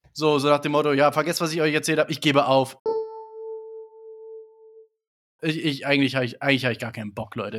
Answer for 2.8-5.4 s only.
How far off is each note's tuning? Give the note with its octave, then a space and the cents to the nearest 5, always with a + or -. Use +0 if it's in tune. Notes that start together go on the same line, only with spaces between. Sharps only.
A4 +10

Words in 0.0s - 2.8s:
So, so nach dem Motto, ja, vergesst, was ich euch erzählt habe, ich gebe auf.